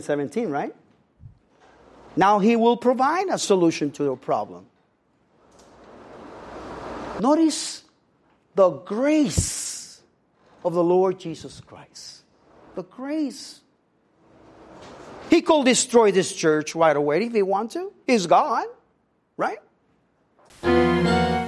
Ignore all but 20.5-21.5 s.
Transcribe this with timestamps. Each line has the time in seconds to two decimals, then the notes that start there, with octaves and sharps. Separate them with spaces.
20.64 E2 E3 F3 B3 F4 C6
21.05 E2 A#3 F#4 F5 F#5 A5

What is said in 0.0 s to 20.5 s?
17, right? Now He will provide a solution to your problem. Notice the grace of the Lord Jesus Christ. The grace. He could destroy this church right away if he want to. He's God, right?